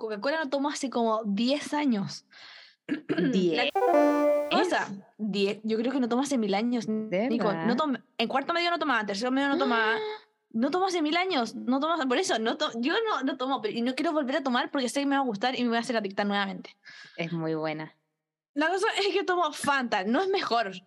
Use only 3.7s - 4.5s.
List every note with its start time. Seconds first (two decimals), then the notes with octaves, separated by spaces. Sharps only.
3.75 G4
3.81 B4
3.87 F4
3.93 D4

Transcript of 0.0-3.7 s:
Coca-Cola no tomo hace como 10 años. La ¿Diez?